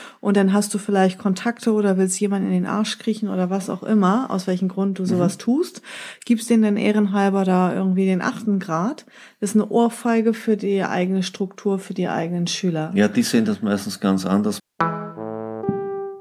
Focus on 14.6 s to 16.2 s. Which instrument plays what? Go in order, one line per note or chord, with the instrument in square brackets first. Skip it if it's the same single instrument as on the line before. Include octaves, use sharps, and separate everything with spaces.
[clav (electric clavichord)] E3 [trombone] G#3
[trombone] A2
G4